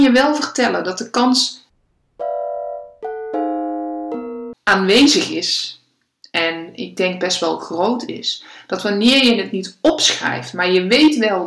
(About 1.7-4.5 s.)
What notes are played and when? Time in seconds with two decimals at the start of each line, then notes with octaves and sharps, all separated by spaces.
2.20 B4 D5 E5 F5
3.03 A4 F#5
3.33 D#4 G#4 C5 F5 G#5
4.12 B3 A#4